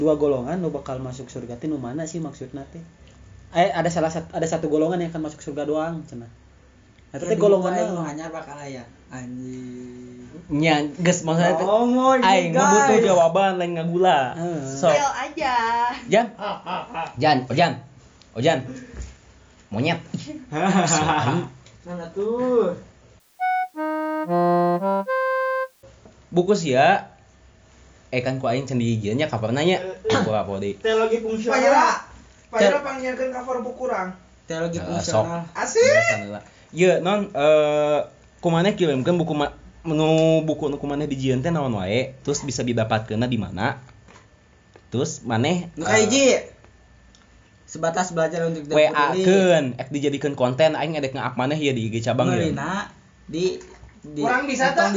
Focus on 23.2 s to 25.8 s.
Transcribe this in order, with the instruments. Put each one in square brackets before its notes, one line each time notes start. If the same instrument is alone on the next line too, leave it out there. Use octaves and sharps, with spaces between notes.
[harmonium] F#5
D#4
F3
G3
C5